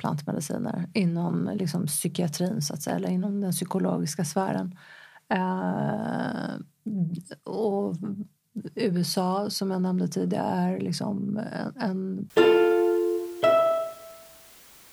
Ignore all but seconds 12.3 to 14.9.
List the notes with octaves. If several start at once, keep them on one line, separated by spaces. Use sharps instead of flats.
F4 A4
E5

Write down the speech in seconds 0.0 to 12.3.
plantmediciner inom liksom, psykiatrin, så att säga, eller inom den psykologiska sfären. Eh, och USA, som jag nämnde tidigare, är liksom en, en,